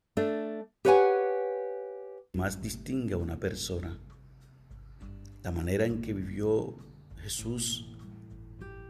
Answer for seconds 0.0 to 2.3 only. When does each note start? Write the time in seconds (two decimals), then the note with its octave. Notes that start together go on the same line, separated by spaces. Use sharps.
0.17 A3 D4
0.85 G4 B4 C#5 D5 F#5 G#5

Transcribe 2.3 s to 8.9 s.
más distingue a una persona. La manera en que vivió Jesús